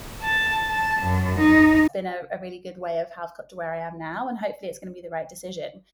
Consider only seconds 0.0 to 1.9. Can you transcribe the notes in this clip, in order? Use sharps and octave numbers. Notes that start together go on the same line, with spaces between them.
A5
A5
F#2
D#4